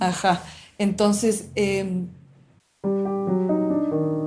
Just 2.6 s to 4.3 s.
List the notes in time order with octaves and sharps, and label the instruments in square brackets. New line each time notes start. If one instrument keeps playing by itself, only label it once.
[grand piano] G3
G4
F#3
D#4
D4
D#3